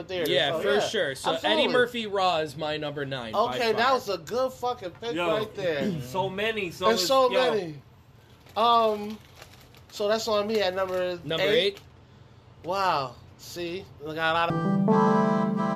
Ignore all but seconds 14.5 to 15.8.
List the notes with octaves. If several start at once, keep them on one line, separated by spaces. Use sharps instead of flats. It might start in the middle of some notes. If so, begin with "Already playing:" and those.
Already playing: D3 E3 G4
G3
G3 A3 C4 E4 G4
G3 C4 E4 G4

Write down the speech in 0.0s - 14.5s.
theaters. Yeah, so, for sure. So Absolutely. Eddie Murphy Raw is my number nine. Okay, far. that was a good fucking pick Yo. right there. so many. So There's so yo, many. Um, so that's on me at number number eight. Wow. See, I got a lot